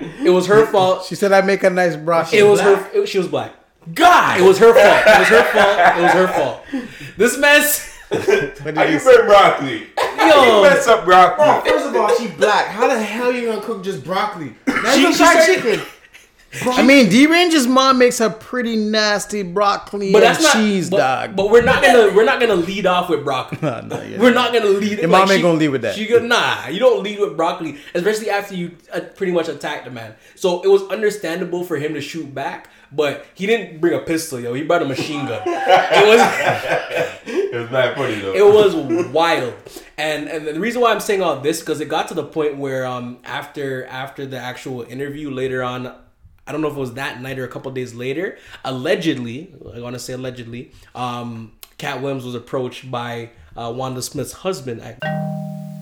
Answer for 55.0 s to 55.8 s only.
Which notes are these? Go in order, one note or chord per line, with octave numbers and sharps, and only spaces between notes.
D#3 G3